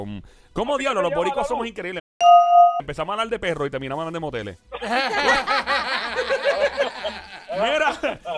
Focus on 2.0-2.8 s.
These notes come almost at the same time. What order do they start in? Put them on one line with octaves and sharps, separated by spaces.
F5 D#6 F#5